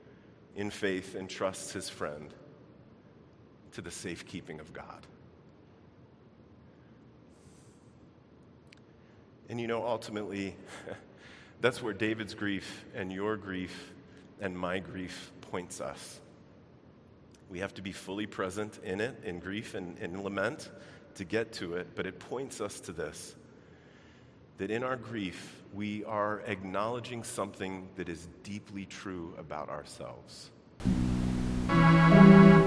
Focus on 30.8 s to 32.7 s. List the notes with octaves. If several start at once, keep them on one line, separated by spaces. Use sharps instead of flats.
B1
E3 C#4
F#3 G3 G4 E5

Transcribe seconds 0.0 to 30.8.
in faith, entrusts his friend to the safekeeping of God. And you know, ultimately, That's where David's grief and your grief and my grief points us. We have to be fully present in it, in grief and in lament, to get to it, but it points us to this that in our grief, we are acknowledging something that is deeply true about ourselves